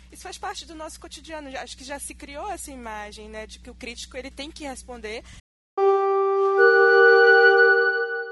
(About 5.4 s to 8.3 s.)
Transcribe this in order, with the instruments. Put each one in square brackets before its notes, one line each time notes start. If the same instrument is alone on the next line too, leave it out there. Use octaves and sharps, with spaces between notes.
[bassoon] G4
[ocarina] A#4 [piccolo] F#6